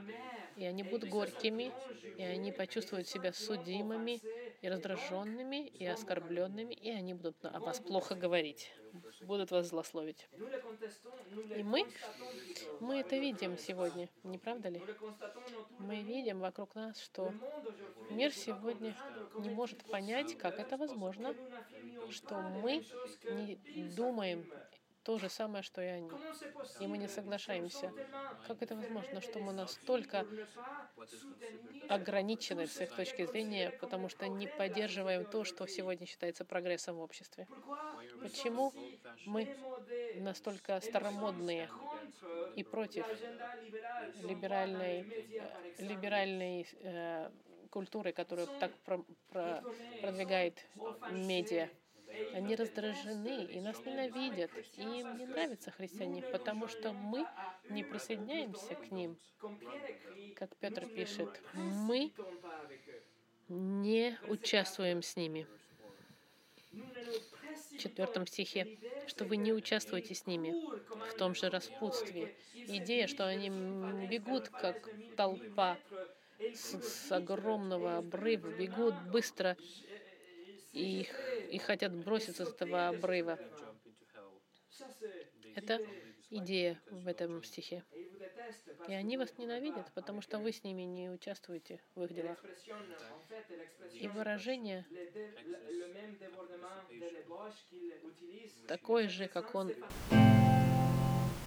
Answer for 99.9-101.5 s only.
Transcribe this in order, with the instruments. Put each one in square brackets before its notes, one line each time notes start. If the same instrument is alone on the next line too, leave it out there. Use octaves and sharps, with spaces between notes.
[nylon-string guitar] A2 C3 F3 C4 G5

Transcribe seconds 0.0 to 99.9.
И они будут горькими, и они почувствуют себя судимыми, и раздраженными, и оскорбленными, и они будут о вас плохо говорить, будут вас злословить. И мы, мы это видим сегодня, не правда ли? Мы видим вокруг нас, что мир сегодня не может понять, как это возможно, что мы не думаем то же самое, что и они. И мы не соглашаемся. Как это возможно, что мы настолько ограничены с их точки зрения, потому что не поддерживаем то, что сегодня считается прогрессом в обществе? Почему мы настолько старомодные и против либеральной, либеральной э, культуры, которую так про, про, продвигает медиа? Они раздражены и нас ненавидят. И им не нравятся христиане, потому что мы не присоединяемся к ним. Как Петр пишет, мы не участвуем с ними. В четвертом стихе, что вы не участвуете с ними в том же распутстве. Идея, что они бегут, как толпа с, с огромного обрыва, бегут быстро и, их, и хотят броситься с этого обрыва. Это идея в этом стихе. И они вас ненавидят, потому что вы с ними не участвуете в их делах. И выражение такое же, как он